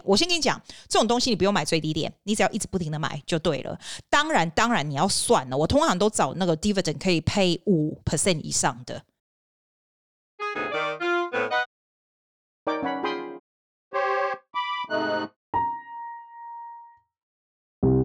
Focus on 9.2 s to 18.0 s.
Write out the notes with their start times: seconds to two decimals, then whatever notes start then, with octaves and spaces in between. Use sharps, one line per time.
10.40 G#4
10.55 D2 A2 C3 B3 D#4 G#4
10.72 D#3 D5
11.01 F4
11.33 A2 B3 C4
11.50 B4 D#5 F#5
12.67 D#4 A#4 C#5 D5 G5 D6
12.83 C#4 C#5 F#5 B5
13.03 F4 G#4 G5 B5 C6 D#6
13.94 G4 C5 C#5
14.55 B5 D6
14.90 G#2 C3 A3 D#4 F#6
15.54 A#5
17.83 C2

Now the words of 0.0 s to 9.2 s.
我先跟你讲，这种东西你不用买最低点，你只要一直不停的买就对了。当然，当然你要算了，我通常都找那个 dividend 可以 pay 五 percent 以上的。